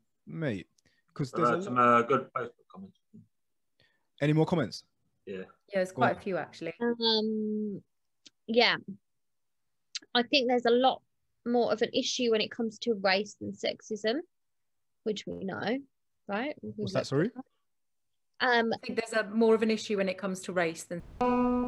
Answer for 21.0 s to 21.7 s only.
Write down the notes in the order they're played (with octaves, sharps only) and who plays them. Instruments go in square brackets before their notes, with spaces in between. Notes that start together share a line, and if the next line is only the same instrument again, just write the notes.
[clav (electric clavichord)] B3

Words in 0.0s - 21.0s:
Mate. Because I've there's heard a some uh, good Facebook comments. any more comments? Yeah. yeah there's quite Well- a few actually Um, yeah, I think there's a lot more of an issue when it comes to race than sexism, which we know, right? We've What's that, sorry? at. Um, i think there's a more of an issue when it comes to race than